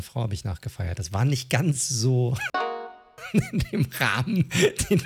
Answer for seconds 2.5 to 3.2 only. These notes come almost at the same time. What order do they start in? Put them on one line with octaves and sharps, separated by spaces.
F#4 G#3 A#3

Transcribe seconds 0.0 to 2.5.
Frau habe ich nachgefeiert. Das war nicht ganz so